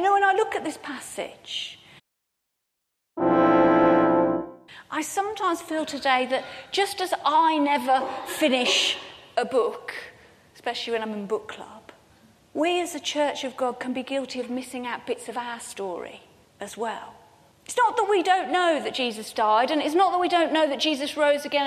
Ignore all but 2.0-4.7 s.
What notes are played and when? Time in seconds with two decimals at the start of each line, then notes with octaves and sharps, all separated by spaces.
3.19 B1 F3 C4 D4 E4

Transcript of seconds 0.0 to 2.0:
know, when I look at this passage,